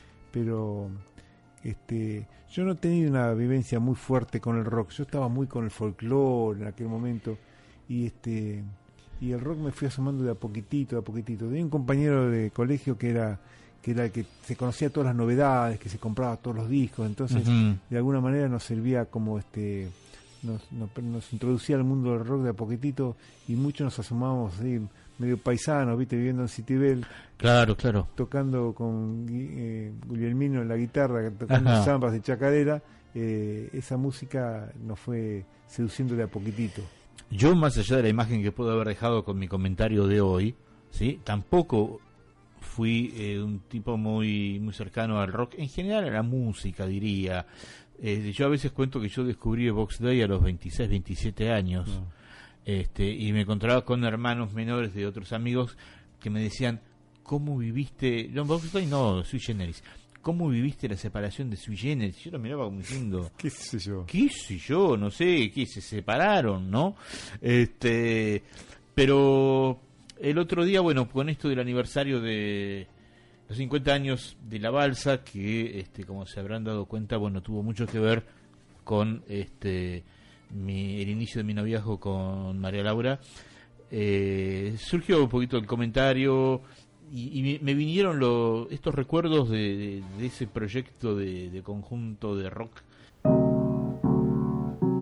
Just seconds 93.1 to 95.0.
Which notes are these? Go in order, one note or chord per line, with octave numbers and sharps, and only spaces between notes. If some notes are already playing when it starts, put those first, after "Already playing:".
D2 C3 F#3 D#5
D2 C3 F#3
C3 F#3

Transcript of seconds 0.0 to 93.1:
pero, este, yo no he tenido una vivencia muy fuerte con el rock. Yo estaba muy con el folclore en aquel momento y este, y el rock me fui asomando de a poquitito, de a poquitito. Tenía un compañero de colegio que era que era el que se conocía todas las novedades, que se compraba todos los discos, entonces de alguna manera nos servía como este nos, nos, nos introducía al mundo del rock de a poquitito y muchos nos asomábamos medio paisanos, viste, viviendo en Citibel, Claro, claro. tocando con eh, Guglielmino en la guitarra, tocando Ajá. zambas y chacarera, eh, esa música nos fue seduciendo de a poquitito. Yo, más allá de la imagen que puedo haber dejado con mi comentario de hoy, ¿sí? tampoco fui eh, un tipo muy, muy cercano al rock, en general a la música, diría. Eh, yo a veces cuento que yo descubrí Box Day a los 26, 27 años, este, y me encontraba con hermanos menores de otros amigos que me decían, ¿cómo viviste? No, Box Day no, Sui Generis. ¿Cómo viviste la separación de Sui Generis? Yo lo miraba como diciendo, ¿Qué sé yo? qué sé yo, no sé, que se separaron, ¿no? Este, pero el otro día, bueno, con esto del aniversario de los 50 años de la balsa, que este, como se habrán dado cuenta, bueno, tuvo mucho que ver con este mi, el inicio de mi noviazgo con María Laura. Eh, surgió un poquito el comentario y, me, vinieron lo- estos recuerdos de, ese proyecto de, de conjunto de rock